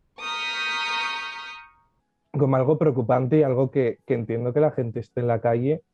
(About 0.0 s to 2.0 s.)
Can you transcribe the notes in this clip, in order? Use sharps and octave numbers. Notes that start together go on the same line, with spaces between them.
A#5 C#6 D#6 F6 G6 B6